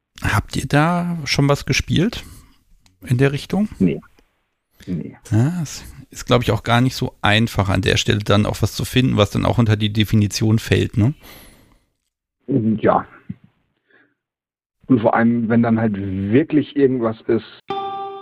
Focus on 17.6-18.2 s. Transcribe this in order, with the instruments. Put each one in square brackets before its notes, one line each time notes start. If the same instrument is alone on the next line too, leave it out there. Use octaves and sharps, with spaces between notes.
[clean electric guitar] G4